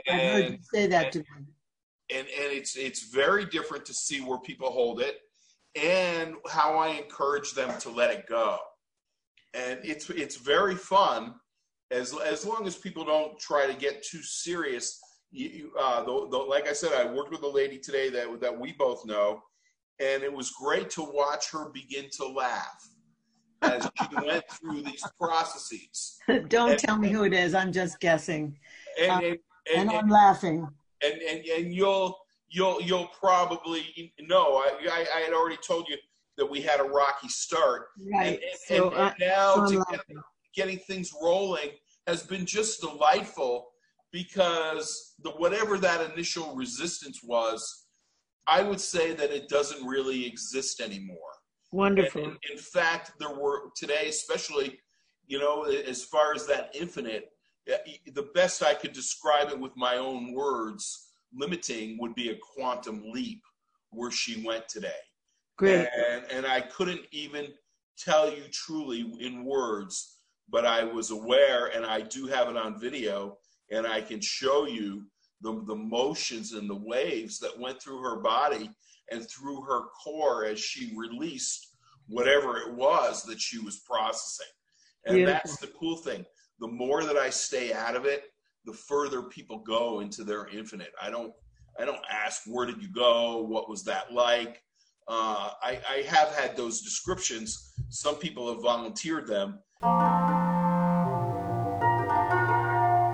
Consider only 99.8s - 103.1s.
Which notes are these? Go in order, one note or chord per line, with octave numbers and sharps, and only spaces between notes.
F3 A#3
D4
C4
D4
C3
A#2
G2
A#2
G2
A#2 A#4
G4
G2
D4
F4
A#2 F4
A#4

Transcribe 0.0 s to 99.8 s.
And, I heard you say that and, to me. And, and it's, it's very different to see where people hold it and how I encourage them to let it go and it's it's very fun as as long as people don't try to get too serious. You, uh, the, the, like I said, I worked with a lady today that that we both know, and it was great to watch her begin to laugh as she went through these processes. Don't and, tell me who it is. I'm just guessing. And, um, and, and I'm laughing. And, and and you'll you'll you'll probably know. I, I, I had already told you that we had a rocky start. Right. And, so, and now so get, getting things rolling has been just delightful because the whatever that initial resistance was, I would say that it doesn't really exist anymore. Wonderful. And in, fact, there were today, especially, you know, as far as that infinite, the best I could describe it with my own words, limiting would be a quantum leap where she went today. Great. And, and I couldn't even tell you truly in words, but I was aware, and I do have it on video, and I can show you the, the motions and the waves that went through her body and through her core as she released whatever it was that she was processing. And Beautiful. that's the cool thing. The more that I stay out of it, the further people go into their infinite. I don't I don't ask where did you go, what was that like. Uh, I, I have had those descriptions. Some people have volunteered them,